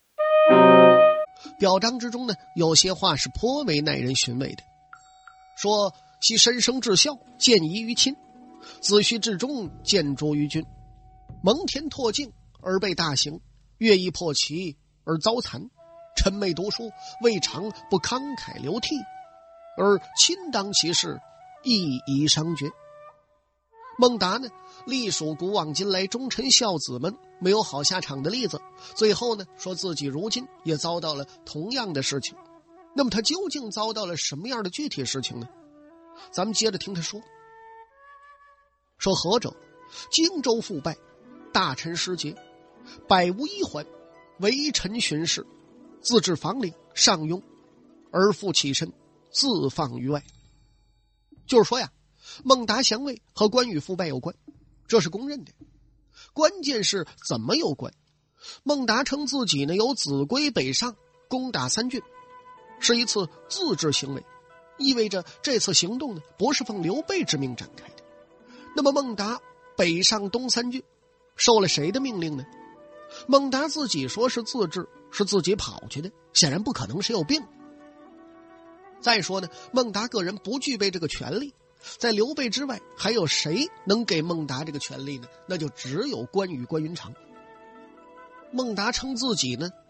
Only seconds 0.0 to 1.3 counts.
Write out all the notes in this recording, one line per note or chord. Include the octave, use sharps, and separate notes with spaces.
D#5
C3 F#3 C4 D#4